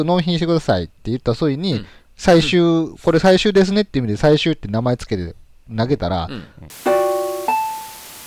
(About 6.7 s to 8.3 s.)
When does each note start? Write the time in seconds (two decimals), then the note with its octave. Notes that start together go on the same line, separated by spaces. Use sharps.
6.86 F4 F#4 D5 G5
7.48 A5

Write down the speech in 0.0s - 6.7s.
納品してくださいって言った際に、うん。最終、これ最終ですねって意味で最終って名前つけて投げたら、うん。